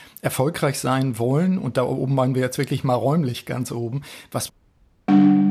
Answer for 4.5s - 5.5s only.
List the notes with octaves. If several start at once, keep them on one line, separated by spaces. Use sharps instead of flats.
D3 G3 D4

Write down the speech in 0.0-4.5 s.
erfolgreich sein wollen, und da oben meinen wir jetzt wirklich mal räumlich ganz oben, was